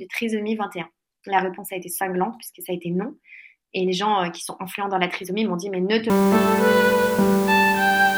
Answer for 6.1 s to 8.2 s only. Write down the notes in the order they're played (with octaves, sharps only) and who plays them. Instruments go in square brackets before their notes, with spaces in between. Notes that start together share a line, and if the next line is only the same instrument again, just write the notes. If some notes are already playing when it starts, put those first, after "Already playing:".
Already playing: [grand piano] G3
[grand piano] A3 [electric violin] A4
[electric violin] B4
[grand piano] G3
[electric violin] A5
G5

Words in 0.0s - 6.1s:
de trisomie 21 La réponse a été cinglante puisque ça a été non. Et les gens euh, qui sont influents dans la trisomie m'ont dit mais ne te